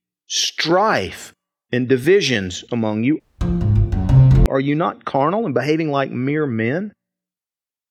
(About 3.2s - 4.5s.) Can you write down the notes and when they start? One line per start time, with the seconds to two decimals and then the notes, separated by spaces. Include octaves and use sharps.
3.41 F3
3.61 G#2
3.75 G1
3.92 F#2
4.09 C3
4.31 F1 F2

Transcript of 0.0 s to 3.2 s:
strife, and divisions among you?